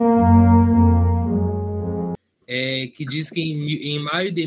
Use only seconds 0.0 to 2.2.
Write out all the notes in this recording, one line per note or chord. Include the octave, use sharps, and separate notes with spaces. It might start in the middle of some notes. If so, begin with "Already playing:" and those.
Already playing: A#3
F#2
F2 A#3
F#2 G#3
F2